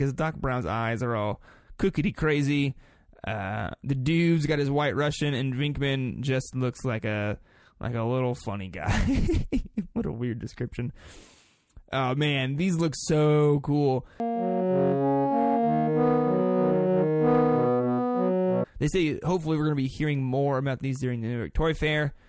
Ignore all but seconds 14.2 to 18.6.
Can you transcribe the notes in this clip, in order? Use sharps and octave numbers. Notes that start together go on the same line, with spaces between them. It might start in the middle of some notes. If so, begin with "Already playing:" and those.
Already playing: A#3
F#3
C#3
C#4
A#3
D#3
B3
F#3
D#3
D#3
B3
B2
B3
F#3
B2